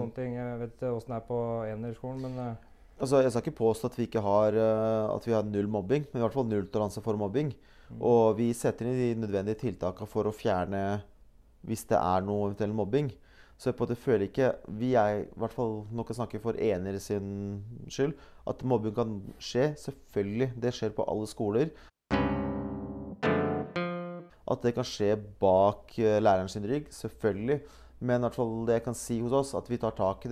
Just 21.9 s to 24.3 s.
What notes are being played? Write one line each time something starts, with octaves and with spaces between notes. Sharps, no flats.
C#2 G2 C3 C#4 B4
F#2 D3 F3 G#3 A3 B3
F3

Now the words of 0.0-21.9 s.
sånne ting. Jeg vet ikke åssen det er på enerskolen, men uh. Altså, jeg skal ikke påstå at vi ikke har, eh, at vi har null mobbing, men i hvert fall nulltoleranse for mobbing. Og vi setter inn de nødvendige tiltakene for å fjerne hvis det er noe eventuell mobbing. Så jeg på en måte føler ikke Vi er i hvert fall nå kan snakke for enere sin skyld. At mobbing kan skje. Selvfølgelig. Det skjer på alle skoler.